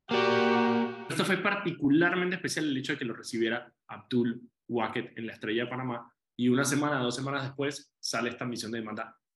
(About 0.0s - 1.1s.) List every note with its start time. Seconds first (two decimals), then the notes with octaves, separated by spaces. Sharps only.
0.11 A#3 F#4 G4 D5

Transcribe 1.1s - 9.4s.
esto fue particularmente especial el hecho de que lo recibiera Abdul Wacket en la Estrella de Panamá y una semana, dos semanas después sale esta misión de demanda.